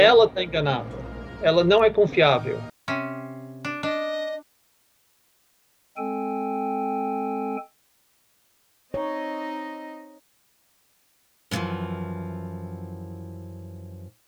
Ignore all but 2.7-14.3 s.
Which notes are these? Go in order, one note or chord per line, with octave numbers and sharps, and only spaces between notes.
C3 C#4
D4
D4 D#5
G#3 C4 A4 G5 G#5
C4 D#4 C#5 D#5
F#2 A2 D3 E3 F3